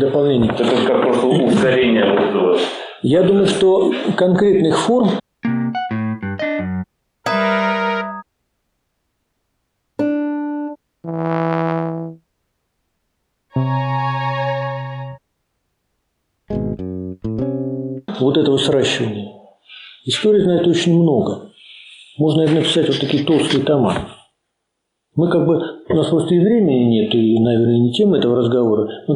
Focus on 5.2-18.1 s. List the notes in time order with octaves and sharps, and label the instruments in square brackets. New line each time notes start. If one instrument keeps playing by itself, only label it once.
[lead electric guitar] C3 A#3
F#5
A2
G2
D4 D#5
F#2
[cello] G3 B4 [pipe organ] A#4 [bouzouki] E5 [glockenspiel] A#5 D#6 G#6
[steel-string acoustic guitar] D4
[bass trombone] E3
[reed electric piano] C3 [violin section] C#5 G#5 A#5
[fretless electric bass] G#1 B2 G#3
F#2
A2
C3 C#4